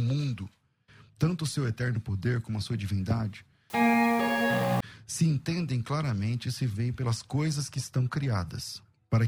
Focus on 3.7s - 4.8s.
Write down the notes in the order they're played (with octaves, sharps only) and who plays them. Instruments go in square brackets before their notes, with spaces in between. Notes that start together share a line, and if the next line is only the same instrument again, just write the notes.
[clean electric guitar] A#3 [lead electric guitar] G#5
[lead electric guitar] C#5
B2 F#3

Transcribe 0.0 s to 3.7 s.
mundo, tanto o seu eterno poder como a sua divindade,